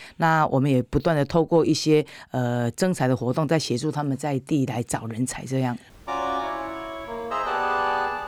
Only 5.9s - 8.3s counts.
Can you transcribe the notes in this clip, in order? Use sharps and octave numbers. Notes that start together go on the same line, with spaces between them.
C#4 F4 F#4 D5 A#5 D6
E4 C#5
A#3
G#4 C5 D#5 E5 A#5 E6
B3 G4 G#4 D5 A5 F#6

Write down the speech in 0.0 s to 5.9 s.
那我们也不断的透过一些呃征才的活动，在协助他们在地来找人才，这样。